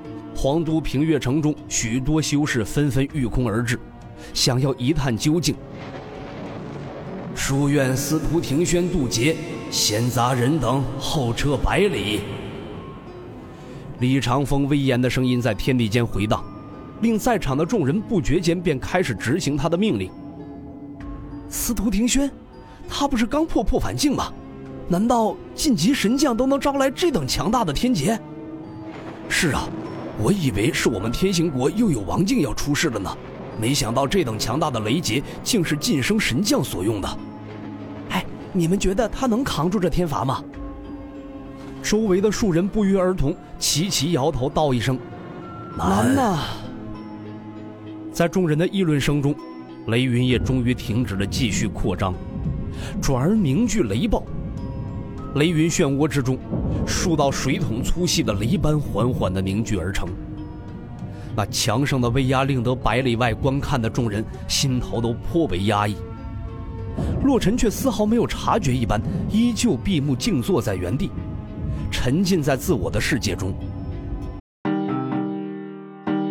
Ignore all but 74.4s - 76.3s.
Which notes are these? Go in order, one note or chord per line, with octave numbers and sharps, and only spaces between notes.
D#3 G3
C3 D#3
D#3 G3
D#3 G3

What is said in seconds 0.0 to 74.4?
皇都平月城中许多修士纷纷御空而至，想要一探究竟。书院司徒庭轩渡劫，闲杂人等，后撤百里。李长风威严的声音在天地间回荡，令在场的众人不觉间便开始执行他的命令。司徒庭轩，他不是刚破破反境吗？难道晋级神将都能招来这等强大的天劫？是啊，我以为是我们天行国又有王境要出世了呢。没想到这等强大的雷劫竟是晋升神将所用的。哎，你们觉得他能扛住这天罚吗？周围的数人不约而同齐齐摇头道一声：“难呐！”在众人的议论声中，雷云也终于停止了继续扩张，转而凝聚雷暴。雷云漩涡之中，数道水桶粗细的雷斑缓缓地凝聚而成。那强盛的威压令得百里外观看的众人心头都颇为压抑。洛尘却丝毫没有察觉一般，依旧闭目静坐在原地，沉浸在自我的世界中。